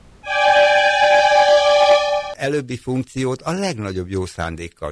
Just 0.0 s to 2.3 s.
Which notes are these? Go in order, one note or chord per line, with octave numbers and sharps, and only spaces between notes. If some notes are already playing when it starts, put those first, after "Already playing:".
D5 G5 G#5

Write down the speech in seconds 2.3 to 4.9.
előbbi funkciót a legnagyobb jó szándékkal